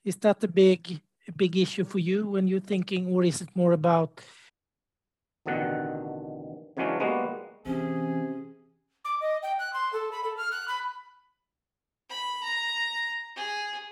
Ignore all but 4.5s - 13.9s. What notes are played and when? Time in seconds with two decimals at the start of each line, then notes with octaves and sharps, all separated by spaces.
5.46 A1 B2 D3 D#3 F#5
6.77 C#3 E3 F#3 G#3 C#4 D4
7.00 G3 G#3 A#3 B3 F#4
7.66 C3 E3 C#4 G#4
9.05 D6
9.21 D#5
9.43 G5
9.59 F#6
9.73 C6
9.93 A4
10.12 B5
10.24 A4
10.37 F6
10.52 F#6
10.68 B5
12.09 B5
12.44 A#5
13.36 G#4